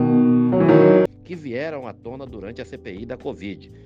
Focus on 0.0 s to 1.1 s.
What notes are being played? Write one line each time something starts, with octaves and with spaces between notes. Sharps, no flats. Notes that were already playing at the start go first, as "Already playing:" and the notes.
Already playing: B2 D#3
F#3
E3
D#3 F#3